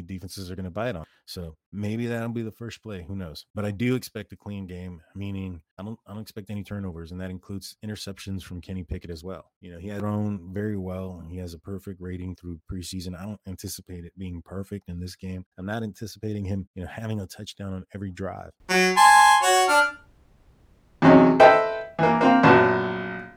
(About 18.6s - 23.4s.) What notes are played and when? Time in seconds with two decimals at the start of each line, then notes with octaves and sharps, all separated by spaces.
18.70 F#3
18.97 G#5 A5 C6
19.43 F#4 C#5
19.68 D4 F6
21.02 E2 C3 F#3 C#4 D#4
21.40 A4 B4 C5 D#5 E5 G5
21.99 E3 A#3
22.21 A#3 C4 F5
22.43 A#1 F#2 F#3 B3 A5